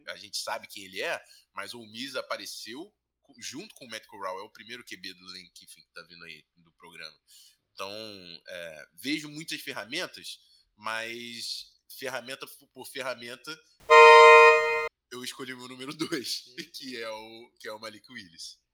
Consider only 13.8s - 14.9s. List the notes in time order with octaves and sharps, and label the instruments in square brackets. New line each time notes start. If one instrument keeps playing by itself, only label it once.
[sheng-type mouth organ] A#4 D#5 C6 D#6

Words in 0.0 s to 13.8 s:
A gente sabe quem ele é, mas o Ole Miss apareceu junto com o Matt Corral, é o primeiro QB do Lane Kiffin que tá vindo aí do programa. Então, é, vejo muitas ferramentas, mas ferramenta por ferramenta,